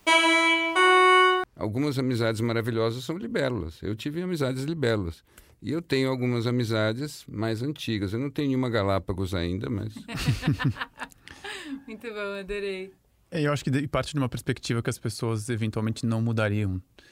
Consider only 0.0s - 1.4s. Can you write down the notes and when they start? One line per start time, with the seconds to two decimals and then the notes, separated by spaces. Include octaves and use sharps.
0.07 E4
0.76 F#4